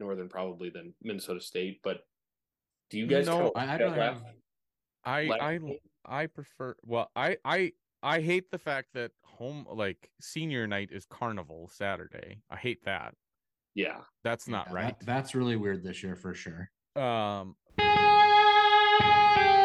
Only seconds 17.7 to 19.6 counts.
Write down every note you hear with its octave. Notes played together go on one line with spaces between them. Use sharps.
G#4
G#4
G#4
G4